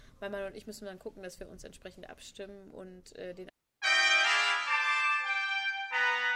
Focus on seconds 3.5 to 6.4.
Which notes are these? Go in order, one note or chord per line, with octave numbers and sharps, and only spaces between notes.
E4 F#4 D#5 G5
D4 E4 G#4 D5 F5 A5
C5 A5 D6
G5
B3 B4 A#5